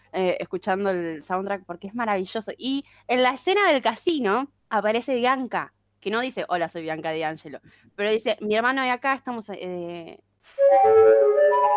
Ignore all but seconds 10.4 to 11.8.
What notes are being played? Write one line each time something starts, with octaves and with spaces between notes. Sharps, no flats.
C#5
G5
A4
C#5
G#4
D5
B5
G#5